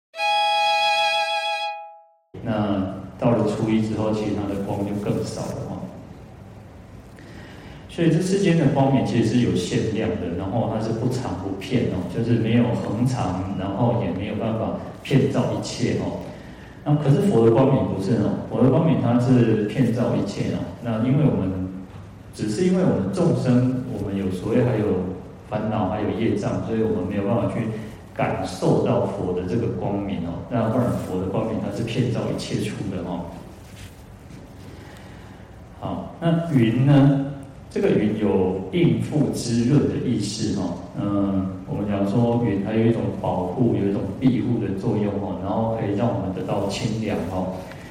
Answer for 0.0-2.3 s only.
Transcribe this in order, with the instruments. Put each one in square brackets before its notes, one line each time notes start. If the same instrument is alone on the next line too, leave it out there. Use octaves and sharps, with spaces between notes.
[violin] E5 G#5